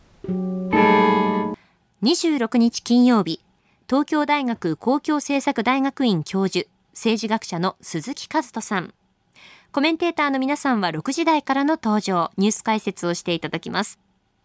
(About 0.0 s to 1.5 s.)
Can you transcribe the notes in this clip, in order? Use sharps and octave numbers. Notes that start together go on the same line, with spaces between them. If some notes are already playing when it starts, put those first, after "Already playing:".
F#3 G4
G3 A3 A#3 D#4 G#4 A4 B5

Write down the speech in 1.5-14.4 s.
26日金曜日、東京大学公共政策大学院教授、政治学者の鈴木一人さん。コメンテーターの皆さんは6時台からの登場、ニュース解説をしていただきます。